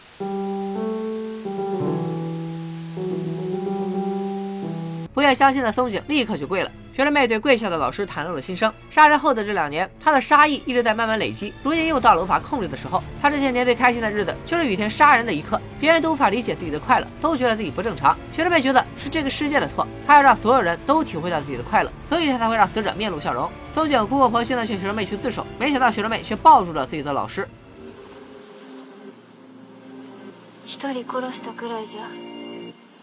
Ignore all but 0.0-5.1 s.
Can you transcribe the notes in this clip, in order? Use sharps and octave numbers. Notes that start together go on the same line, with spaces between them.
G3
A3
G3
G3
F#3
D3
E3
F#3
E3
E3
F#3
G3
G3
F#3
G3
E3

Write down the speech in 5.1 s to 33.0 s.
不愿相信的松井立刻就跪了。学生妹对跪下的老师袒露了心声。杀人后的这两年，她的杀意一直在慢慢累积，如今又到了无法控制的时候。她这些年最开心的日子，就是雨天杀人的一刻，别人都无法理解自己的快乐，都觉得自己不正常。学生妹觉得是这个世界的错，她要让所有人都体会到自己的快乐，所以她才会让死者面露笑容。松井苦口婆心的劝学生妹去自首，没想到学生妹却抱住了自己的老师。一人殺したくらいじゃ